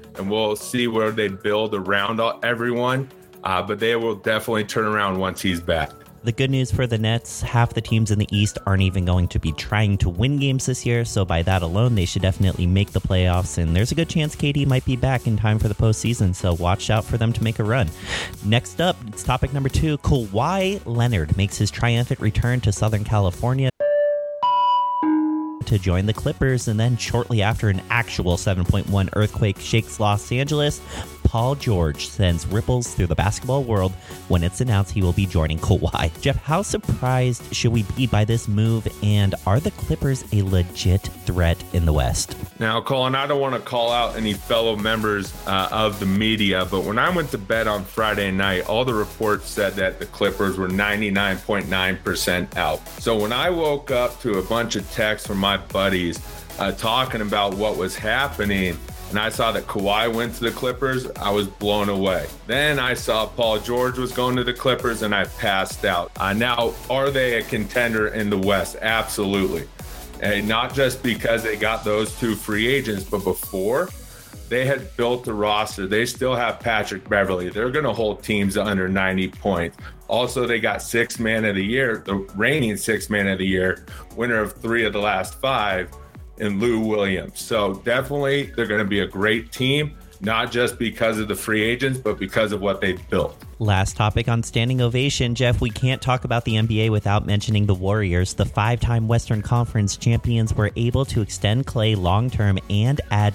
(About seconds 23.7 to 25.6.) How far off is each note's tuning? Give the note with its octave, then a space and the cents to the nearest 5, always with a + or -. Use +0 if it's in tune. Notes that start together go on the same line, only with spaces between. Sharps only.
D5 -5
B5 -5
D#4 -10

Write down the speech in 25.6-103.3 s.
to join the Clippers, and then shortly after an actual 7.1 earthquake shakes Los Angeles, Paul George sends ripples through the basketball world when it's announced he will be joining Kawhi. Jeff, how surprised should we be by this move, and are the Clippers a legit threat in the West? Now, Colin, I don't want to call out any fellow members uh, of the media, but when I went to bed on Friday night, all the reports said that the Clippers were 99.9% out. So when I woke up to a bunch of texts from my buddies uh, talking about what was happening, and I saw that Kawhi went to the Clippers, I was blown away. Then I saw Paul George was going to the Clippers, and I passed out. Uh, now, are they a contender in the West? Absolutely. And not just because they got those two free agents, but before they had built the roster. They still have Patrick Beverley. They're going to hold teams under 90 points. Also, they got six man of the year, the reigning six man of the year, winner of three of the last five and Lou Williams. So definitely they're going to be a great team, not just because of the free agents, but because of what they've built. Last topic on standing ovation, Jeff. We can't talk about the NBA without mentioning the Warriors. The five time Western Conference champions were able to extend Clay long term and add